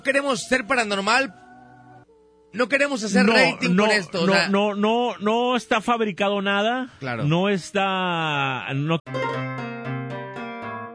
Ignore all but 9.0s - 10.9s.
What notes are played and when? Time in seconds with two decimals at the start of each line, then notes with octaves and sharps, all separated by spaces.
9.06 C3
9.14 C5
9.22 A#4
9.29 C3 C5
9.58 A#3
9.85 C3
10.10 G3
10.36 A#3
10.62 A2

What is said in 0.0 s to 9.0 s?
queremos ser paranormal, no queremos hacer rating no, con esto. o No, sea, no, no, no está fabricado nada. Claro. No está, no